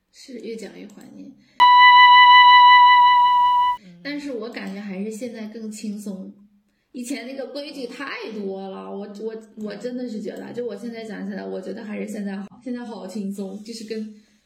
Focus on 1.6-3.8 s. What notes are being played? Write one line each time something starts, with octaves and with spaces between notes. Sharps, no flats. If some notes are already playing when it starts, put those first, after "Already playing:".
Already playing: B5